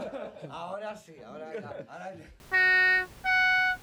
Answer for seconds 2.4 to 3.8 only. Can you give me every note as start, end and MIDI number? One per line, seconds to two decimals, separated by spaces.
2.53 3.02 66
3.26 3.72 78